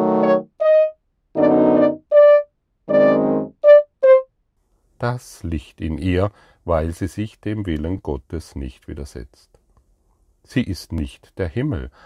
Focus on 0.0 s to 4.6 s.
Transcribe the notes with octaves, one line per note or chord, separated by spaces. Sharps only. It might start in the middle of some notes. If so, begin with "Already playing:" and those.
Already playing: D#3 F#3 A3
C#5
D#5
F#2 D3 F#3 B3 D#4 D5
D5
D5
F#2 D#3 G#3 C4 D5
D5
C5